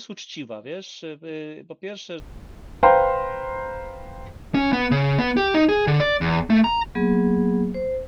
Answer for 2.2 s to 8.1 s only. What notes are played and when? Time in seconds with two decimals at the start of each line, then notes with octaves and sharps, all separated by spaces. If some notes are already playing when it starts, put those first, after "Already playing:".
2.83 B4 C5 F5 G5 A#5 C6
4.55 C#4
4.73 B3
4.91 C#3
5.18 B3
5.37 G4
5.54 D#4
5.69 G#4
5.87 D3
6.00 D5
6.21 E2
6.50 A3
6.64 A#5
6.95 F#3 A#3 B3 G#4
7.74 C5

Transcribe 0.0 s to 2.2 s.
jest uczciwa, wiesz, y, po pierwsze,